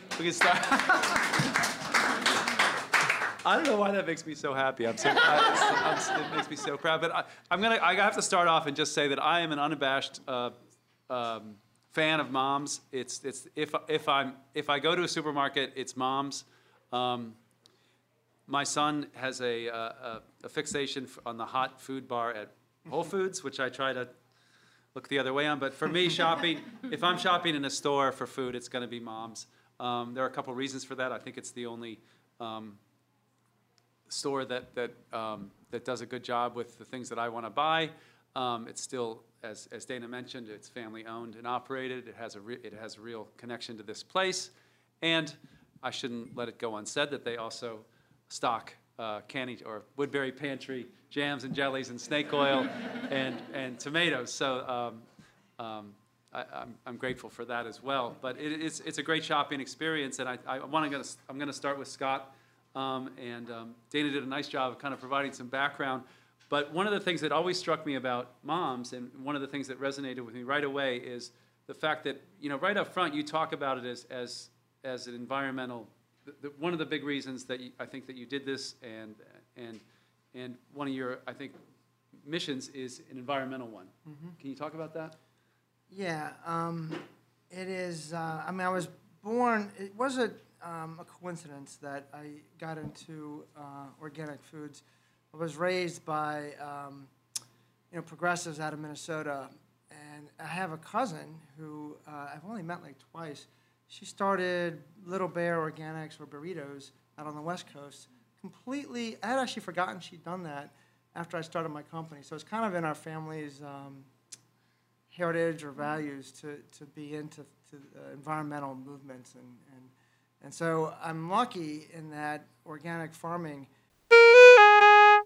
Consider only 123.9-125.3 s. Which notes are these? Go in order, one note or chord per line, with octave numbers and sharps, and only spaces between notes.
A#4
B4
G#4
G#4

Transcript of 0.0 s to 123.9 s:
we can start. I don't know why that makes me so happy. I'm so I, I'm, it makes me so proud. But I, I'm gonna I have to start off and just say that I am an unabashed uh, um, fan of moms. It's it's if if I'm if I go to a supermarket, it's moms. Um, my son has a, uh, a, a fixation on the hot food bar at Whole Foods, which I try to look the other way on. But for me, shopping, if I'm shopping in a store for food, it's going to be mom's. Um, there are a couple reasons for that. I think it's the only um, store that that um, that does a good job with the things that I want to buy. Um, it's still, as as Dana mentioned, it's family owned and operated. It has a re- it has a real connection to this place, and I shouldn't let it go unsaid that they also stock uh, candy or Woodberry Pantry jams and jellies and snake oil and and tomatoes. So. Um, um, I, I'm, I'm grateful for that as well. But it, it's, it's a great shopping experience, and I, I want to I'm going to start with Scott. Um, and um, Dana did a nice job of kind of providing some background. But one of the things that always struck me about moms, and one of the things that resonated with me right away, is the fact that you know right up front you talk about it as as as an environmental. The, the, one of the big reasons that you, I think that you did this, and and and one of your I think missions is an environmental one. Can you talk about that? Yeah, um, it is. Uh, I mean, I was born. It was a, um, a coincidence that I got into uh, organic foods. I was raised by um, you know progressives out of Minnesota, and I have a cousin who uh, I've only met like twice. She started Little Bear Organics or Burritos out on the West Coast. Completely, I had actually forgotten she'd done that after I started my company. So it's kind of in our family's. Um, heritage or values to, to be into to, uh, environmental movements and, and and so I'm lucky in that organic farming